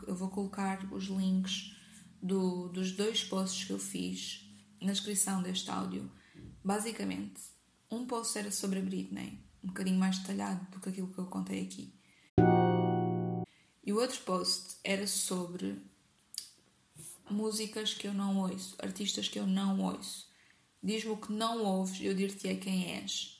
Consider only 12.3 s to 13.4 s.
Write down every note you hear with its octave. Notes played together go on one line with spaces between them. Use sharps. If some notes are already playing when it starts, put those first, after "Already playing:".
A#2 F3 D#4 F#4 G4 F#5